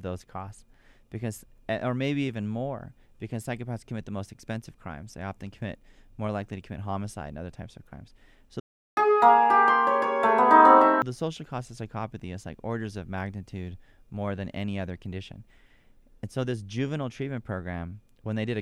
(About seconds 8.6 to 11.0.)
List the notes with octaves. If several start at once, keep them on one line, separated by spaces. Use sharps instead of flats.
G#4
A#3
G4
C6
C#5
C#5
A3
B3
D#4
C4
E5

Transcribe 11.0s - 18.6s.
the social cost of psychopathy is like orders of magnitude more than any other condition. And so this juvenile treatment program, when they did a